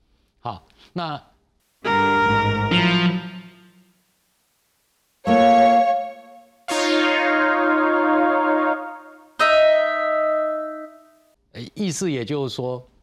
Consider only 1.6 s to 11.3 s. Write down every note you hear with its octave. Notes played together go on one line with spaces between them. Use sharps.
G2 D3 G3 A#4
A1 G#2
F3 F#3 E4
A3 A#3 F4 C#5 F5
D#4 F4 C#5 F5
D#4 D#5 E5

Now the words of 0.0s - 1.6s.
好，那